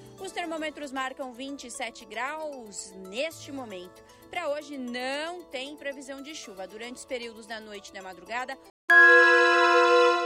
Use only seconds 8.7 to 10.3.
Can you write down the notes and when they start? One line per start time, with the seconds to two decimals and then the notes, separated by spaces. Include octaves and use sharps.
8.90 F4 B4 E6 G#6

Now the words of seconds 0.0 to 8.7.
Os termômetros marcam 27 graus neste momento. Para hoje não tem previsão de chuva. Durante os períodos da noite e da madrugada,